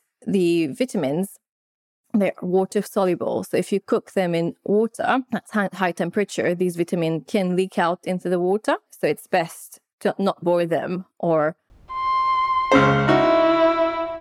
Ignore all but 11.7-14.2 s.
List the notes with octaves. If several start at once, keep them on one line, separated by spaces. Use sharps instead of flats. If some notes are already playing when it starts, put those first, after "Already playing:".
C6
C#2 C#3 C5
D#4 E4 F#4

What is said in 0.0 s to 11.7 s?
the vitamins, they're water soluble. So if you cook them in water at high temperature, these vitamins can leak out into the water. So it's best to not boil them or